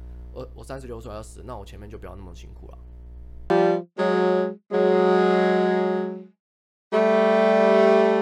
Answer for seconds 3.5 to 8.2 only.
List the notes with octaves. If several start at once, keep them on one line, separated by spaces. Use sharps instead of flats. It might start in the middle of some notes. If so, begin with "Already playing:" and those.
Already playing: F3 G3
F#3 G#3
F#3 G#3
G3 A3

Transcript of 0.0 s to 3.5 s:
我我三十六岁要死，那我前面就不要那么辛苦了，